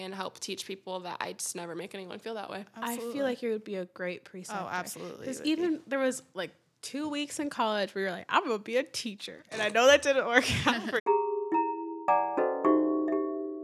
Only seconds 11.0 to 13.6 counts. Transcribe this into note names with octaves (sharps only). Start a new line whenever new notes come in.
G4 G#4 A#5
E4 A#5
D5 F#5 G#5 A#5 D6
C#4 F#4 A4 B4 C5 D#5
D#4 F#4 G4 C5 E5 C#6
G4 E5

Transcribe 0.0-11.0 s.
and help teach people that i just never make anyone feel that way. Absolutely. i feel like you would be a great preceptor. Oh absolutely because even be. there was like two weeks in college where you're like i'm gonna be a teacher and i know that didn't work out for